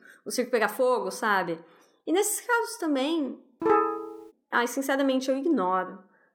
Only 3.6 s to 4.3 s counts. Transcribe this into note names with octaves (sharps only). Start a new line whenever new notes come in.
E4 G#4 A4